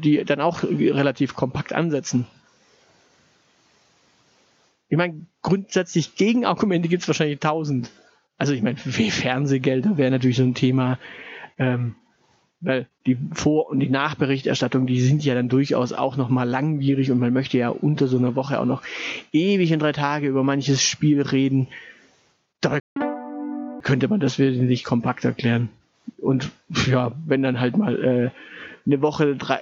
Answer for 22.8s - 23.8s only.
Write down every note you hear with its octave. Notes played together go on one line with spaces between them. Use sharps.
C#4
B3 D4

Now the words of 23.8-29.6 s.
könnte man das wesentlich kompakt erklären. Und ja, wenn dann halt mal äh, eine Woche drei,